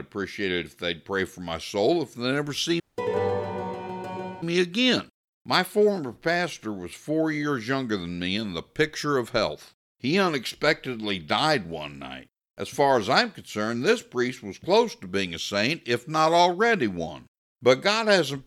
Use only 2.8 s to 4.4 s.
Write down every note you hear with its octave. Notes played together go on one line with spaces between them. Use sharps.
F#3 B4
A4
G2 B3 B4
F#3
F#3
F#3
F#3
F#3
F#3
F#3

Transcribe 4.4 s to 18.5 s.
me again. My former pastor was four years younger than me and the picture of health. He unexpectedly died one night. As far as I'm concerned, this priest was close to being a saint, if not already one. But God hasn't